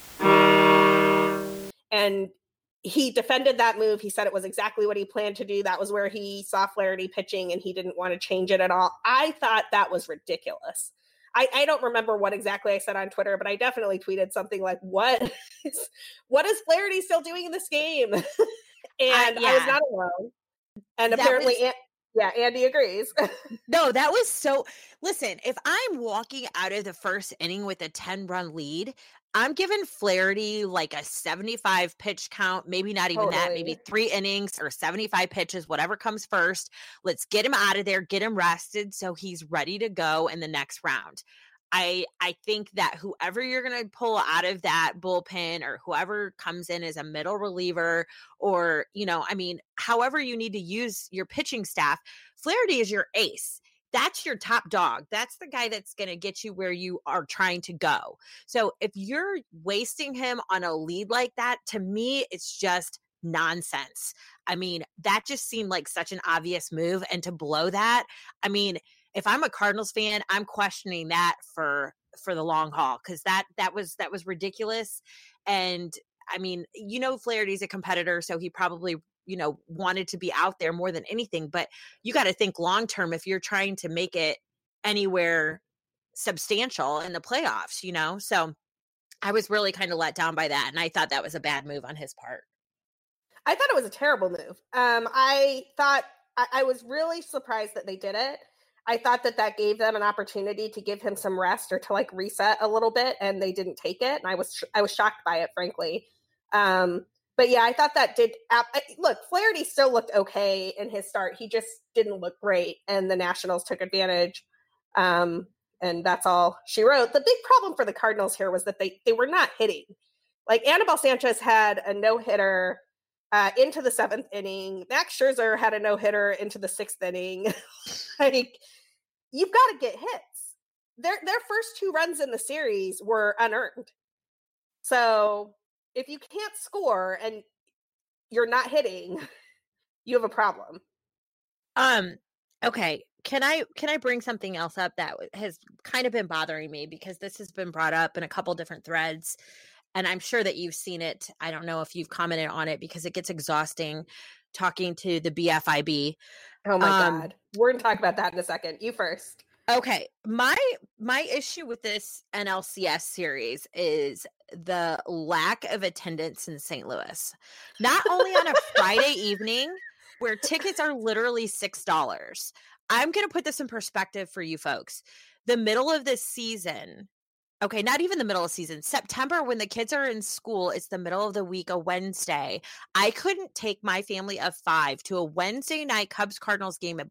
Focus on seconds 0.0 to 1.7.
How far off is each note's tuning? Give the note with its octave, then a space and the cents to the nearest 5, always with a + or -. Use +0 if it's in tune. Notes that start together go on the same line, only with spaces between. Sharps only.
D#3 +25 G3 +0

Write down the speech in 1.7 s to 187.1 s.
And he defended that move. He said it was exactly what he planned to do. That was where he saw Flaherty pitching and he didn't want to change it at all. I thought that was ridiculous. I, I don't remember what exactly I said on Twitter, but I definitely tweeted something like, "What is what is Flaherty still doing in this game?" and uh, yeah. I was not alone. And that apparently, was, yeah, Andi agrees. no, that was so. Listen, if I'm walking out of the first inning with a 10 run lead, I'm giving Flaherty like a 75 pitch count, maybe not even totally. that, maybe three innings or 75 pitches, whatever comes first. Let's get him out of there, get him rested so he's ready to go in the next round. I I think that whoever you're going to pull out of that bullpen or whoever comes in as a middle reliever or you know, I mean, however you need to use your pitching staff, Flaherty is your ace that's your top dog. That's the guy that's going to get you where you are trying to go. So if you're wasting him on a lead like that, to me, it's just nonsense. I mean, that just seemed like such an obvious move. And to blow that, I mean, if I'm a Cardinals fan, I'm questioning that for for the long haul because that that was that was ridiculous. And I mean, you know, Flaherty's a competitor, so he probably you know wanted to be out there more than anything but you got to think long term if you're trying to make it anywhere substantial in the playoffs you know? So i was really kind of let down by that and i thought that was a bad move on his part. I thought it was a terrible move. Um i thought I, I was really surprised that they did it I thought that that gave them an opportunity to give him some rest or to like reset a little bit, and they didn't take it. And I was I was shocked by it, frankly. Um, but yeah, I thought that did. Look, Flaherty still looked okay in his start. He just didn't look great, and the Nationals took advantage. Um, and that's all she wrote. The big problem for the Cardinals here was that they they were not hitting. Like Anibal Sanchez had a no hitter uh, into the seventh inning. Max Scherzer had a no hitter into the sixth inning. like you've got to get hits. Their their first two runs in the series were unearned. So if you can't score and you're not hitting, you have a problem. Um okay, can I can I bring something else up that has kind of been bothering me because this has been brought up in a couple different threads and I'm sure that you've seen it. I don't know if you've commented on it because it gets exhausting talking to the BFIB. Oh my um, god. We're to talk about that in a second. You first. Okay, my my issue with this NLCS series is the lack of attendance in St. Louis. Not only on a Friday evening where tickets are literally $6. I'm going to put this in perspective for you folks. The middle of this season, okay, not even the middle of season, September when the kids are in school, it's the middle of the week, a Wednesday. I couldn't take my family of 5 to a Wednesday night Cubs Cardinals game at